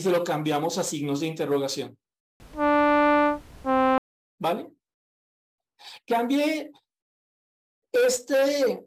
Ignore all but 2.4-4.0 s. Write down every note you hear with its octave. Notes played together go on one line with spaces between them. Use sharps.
D4
C4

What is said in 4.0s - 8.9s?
¿Vale? Cambie este,